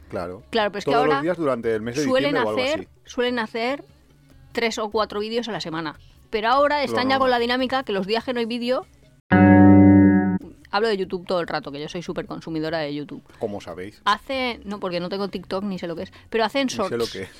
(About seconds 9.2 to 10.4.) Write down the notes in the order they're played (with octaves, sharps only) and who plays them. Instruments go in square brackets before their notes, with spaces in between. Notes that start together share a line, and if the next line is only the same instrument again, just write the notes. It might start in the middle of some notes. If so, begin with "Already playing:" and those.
[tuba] G2 [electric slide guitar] F#3